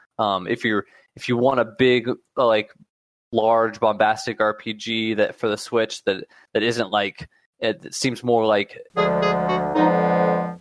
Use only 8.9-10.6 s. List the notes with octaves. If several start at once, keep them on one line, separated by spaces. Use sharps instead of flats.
D2 D3 F3 G#3 G#4
G#4
F#4
F2 D3 F3 G#3 B3 D#4